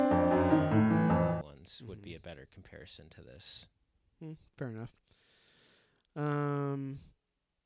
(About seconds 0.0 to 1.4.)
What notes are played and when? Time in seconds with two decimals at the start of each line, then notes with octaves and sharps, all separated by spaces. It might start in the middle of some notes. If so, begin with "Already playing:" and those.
Already playing: C4 D4
0.11 F2
0.31 F#2
0.50 D#3
0.71 A2
0.90 E3
1.10 F2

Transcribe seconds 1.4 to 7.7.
ones, would be a better comparison to this. Hmm, fair enough. Um,